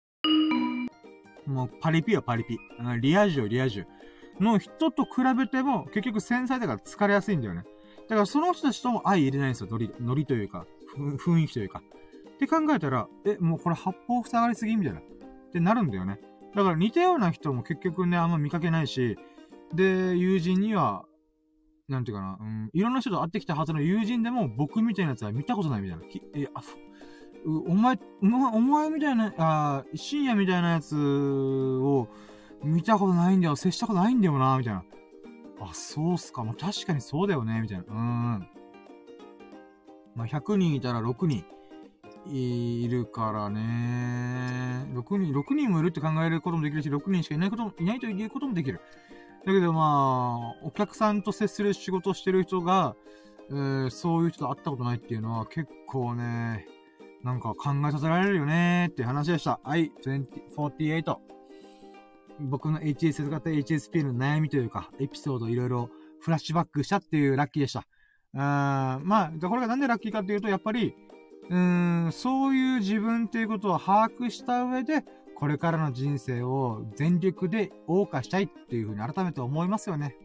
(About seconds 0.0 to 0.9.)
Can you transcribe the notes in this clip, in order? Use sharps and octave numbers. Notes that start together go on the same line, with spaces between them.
D#4
B3